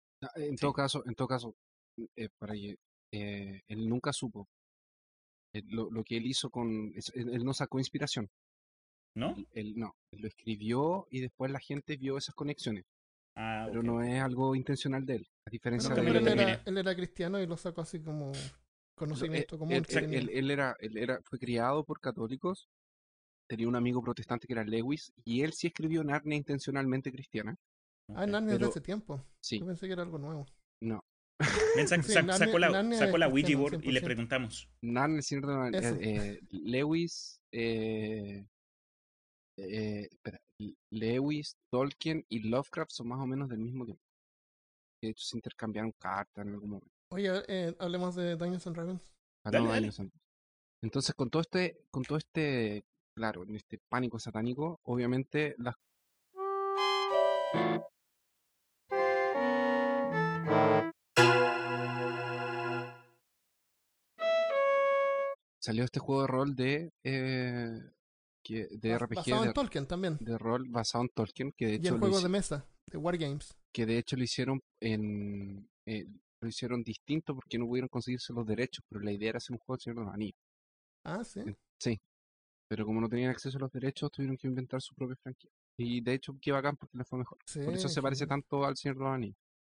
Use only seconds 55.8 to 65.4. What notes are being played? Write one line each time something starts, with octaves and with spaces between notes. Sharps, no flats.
G4
G#5 C6
C#5 D5 E5 G5 B5
E3 A3 F4 F#4
F4 G4 C5
B3 C#4 A#4
E3 A4
A2 D3 D#3 E4
B2 F4 B4 G#5 F6 E7
E5
C#5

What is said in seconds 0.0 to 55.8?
Ah, En Sí. todo caso, en todo caso, eh, para que eh, él nunca supo eh, lo, lo que él hizo con, él, él no sacó inspiración, ¿No? él, él no, él lo escribió y después la gente vio esas conexiones, Ah, pero no es algo intencional de él, a diferencia Nunca de él, era, él era cristiano y lo sacó así como conocimiento Él- común. él, que él- él- él era, él era, fue criado por católicos, tenía un amigo protestante que era Lewis y él sí escribió Narnia intencionalmente cristiana, ah, Ok. Narnia es de pero- hace tiempo. sí, Yo pensé que era algo nuevo. no. Ven, sac- Sí, sac- Narnia- sacó la, Narnia sacó la Ouija board y le 100%. preguntamos. Narnia, el Señor de los- Eso. eh, eh, Lewis, eh, eh, espera, Lewis, Tolkien y Lovecraft son más o menos del mismo tiempo. De hecho, se intercambiaron cartas en algún momento. Oye, eh, hablemos de Dungeons and Dragons. Para Dale, no dale. años antes. Entonces, con todo este, con todo este, claro, en este pánico satánico, obviamente